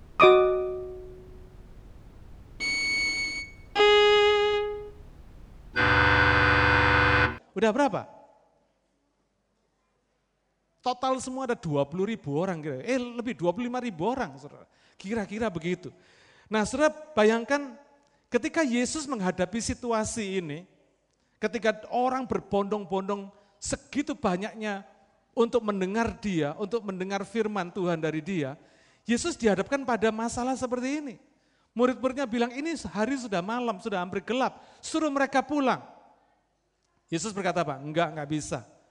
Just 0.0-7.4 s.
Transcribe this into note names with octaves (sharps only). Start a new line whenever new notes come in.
F#4 D#5 D6 D#6
C#7
G#4
D#2 G#2 B2 D4 B4 G6